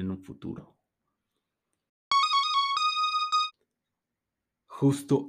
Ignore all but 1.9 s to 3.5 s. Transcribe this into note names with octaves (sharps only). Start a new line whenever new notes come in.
C#6
D#6
C#6
D#6
C#6
D#6
D#6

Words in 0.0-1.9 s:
en un futuro.